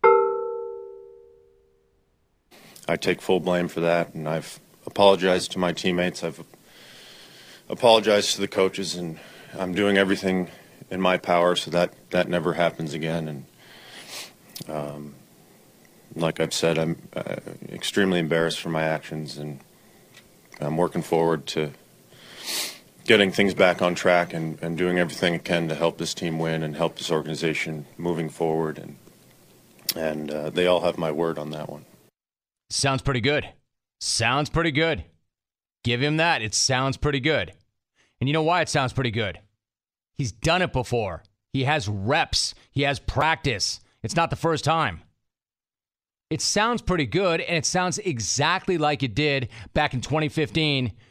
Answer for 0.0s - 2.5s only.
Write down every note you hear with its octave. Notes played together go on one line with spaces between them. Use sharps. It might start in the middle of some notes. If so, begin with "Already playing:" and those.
G4 A#4 B4 A5 E6